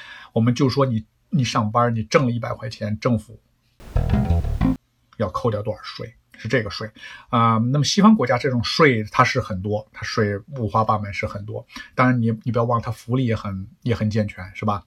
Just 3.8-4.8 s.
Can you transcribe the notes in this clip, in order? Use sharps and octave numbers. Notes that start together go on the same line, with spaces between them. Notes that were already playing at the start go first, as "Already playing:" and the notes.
D#1
A#1 C3 G#3
E2
D1
A1 C4